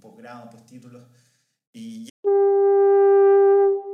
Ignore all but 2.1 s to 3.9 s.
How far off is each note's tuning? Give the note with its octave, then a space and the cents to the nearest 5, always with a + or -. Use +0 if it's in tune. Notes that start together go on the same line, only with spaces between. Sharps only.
G4 +20